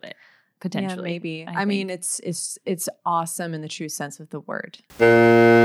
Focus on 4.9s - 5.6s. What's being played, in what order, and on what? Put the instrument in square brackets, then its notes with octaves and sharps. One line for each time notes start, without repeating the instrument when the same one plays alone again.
[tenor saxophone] A#2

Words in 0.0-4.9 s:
bit potentially. Yeah, maybe. I I, mean, it's it's it's awesome in the true sense of the word.